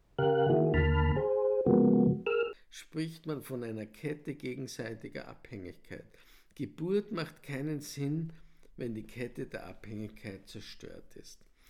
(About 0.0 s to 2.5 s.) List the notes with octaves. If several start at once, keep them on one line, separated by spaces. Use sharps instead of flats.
C#3 G4 A#4 F5 F#6
D#3 A#3 E4 F#4 G#4
D#2 D3 A#3 A5 B5 F6
G#4 C5
C#3 F3 G#3 A#3 B3 F#4
G#4 A#4 E6 F6